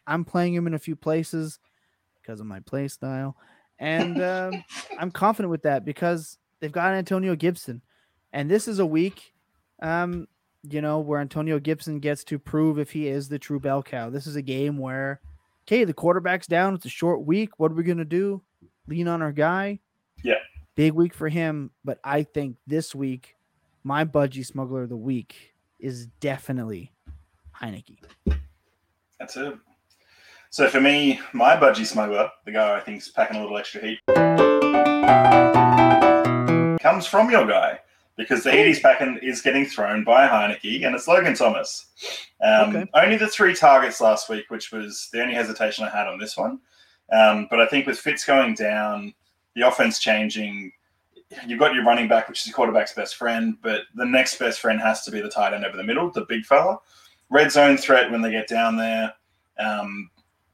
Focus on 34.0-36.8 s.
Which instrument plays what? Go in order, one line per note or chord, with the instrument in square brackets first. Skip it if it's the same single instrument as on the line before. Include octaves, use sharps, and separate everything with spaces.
[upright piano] C5
[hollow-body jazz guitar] E3 [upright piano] B4 D5
[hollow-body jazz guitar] D4 [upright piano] A4 C5
[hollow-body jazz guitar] D4
[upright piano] D5 F#5
[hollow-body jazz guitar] D4
[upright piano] F#5
[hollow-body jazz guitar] B2 [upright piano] E5 G5
[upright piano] G5
[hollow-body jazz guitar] E4 [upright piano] D5 F#5
[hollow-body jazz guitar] B2 [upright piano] F#5 A5
[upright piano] A5
[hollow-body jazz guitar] E4 [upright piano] E5 G5
[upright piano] G5
[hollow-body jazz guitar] E4 [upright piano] D5 F#5
[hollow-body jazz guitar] B2
E3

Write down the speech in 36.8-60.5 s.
comes from your guy because the heat he's packing is getting thrown by Heinicke, and it's Logan Thomas. Um, Okay. Only the three targets last week, which was the only hesitation I had on this one. Um, but I think with Fitz going down, the offense changing, you've got your running back, which is your quarterback's best friend, but the next best friend has to be the tight end over the middle, the big fella. Red zone threat when they get down there. Um,